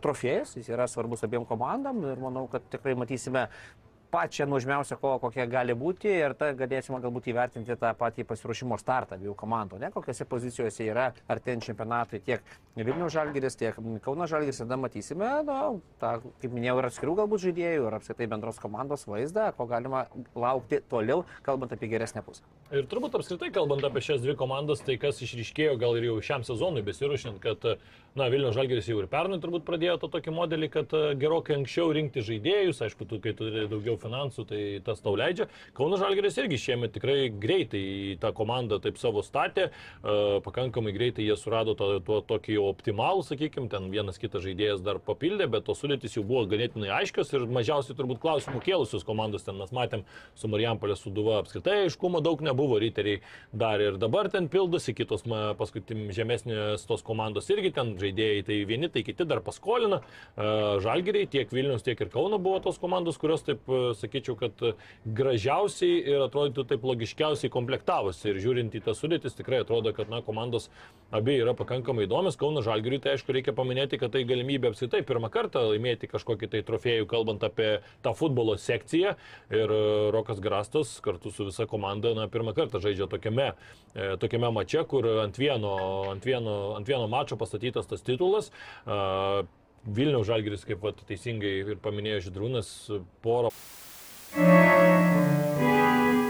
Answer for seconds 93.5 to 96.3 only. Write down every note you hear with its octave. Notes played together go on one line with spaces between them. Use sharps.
F3 D4 D#4 C#5 E5
D3
B3 G4 G#4 B4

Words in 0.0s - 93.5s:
trofėjas, jis yra svarbus abiem komandam ir manau, kad tikrai matysime pačią nuožmiausią kovą, kokia gali būti ir ta galėsime galbūt įvertinti tą patį pasiruošimo startą abiejų komandų, ne kokiose pozicijose yra artėjant čempionatai tiek Vilnių Žalgiris, tiek Kauno Žalgiris, tada matysime, na, tą, kaip minėjau, ir atskirų galbūt žaidėjų, ir apskritai bendros komandos vaizdą, ko galima laukti toliau, kalbant apie geresnę pusę. Ir turbūt apskritai kalbant apie šias dvi komandas, tai kas išryškėjo gal ir jau šiam sezonui besiruošiant, kad, na, Vilnių Žalgeris jau ir pernai turbūt pradėjo tą tokį modelį, kad gerokai anksčiau rinkti žaidėjus, aišku, tu, kai turi daugiau finansų, tai tas tau leidžia. Kauno Žalgeris irgi šiemet tikrai greitai tą komandą taip savo statė, pakankamai greitai jie surado to, to tokį jau optimalų, sakykime, ten vienas kitas žaidėjas dar papildė, bet tos sudėtis jau buvo ganėtinai aiškios ir mažiausiai turbūt klausimų kėlusios komandos ten mes matėm su Marijampolė suduva apskritai aiškumo daug nebuvo, riteriai dar ir dabar ten pildosi, kitos paskutim žemesnės tos komandos irgi ten žaidėjai, tai vieni, tai kiti dar paskolina. Žalgeriai tiek Vilnius, tiek ir Kauno buvo tos komandos, kurios taip sakyčiau, kad gražiausiai ir atrodytų taip logiškiausiai komplektavosi. Ir žiūrint į tas sudėtis, tikrai atrodo, kad na, komandos abi yra pakankamai įdomios. Kauno Žalgiriui tai aišku reikia paminėti, kad tai galimybė apskritai pirmą kartą laimėti kažkokį tai trofėjų, kalbant apie tą futbolo sekciją. Ir Rokas Grastas kartu su visa komanda na, pirmą kartą žaidžia tokiame, e, tokiame mače, kur ant vieno, ant, vieno, ant vieno mačo pastatytas tas titulas. Uh, Vilniaus Žalgiris, kaip vat, teisingai ir paminėjo Židrūnas, porą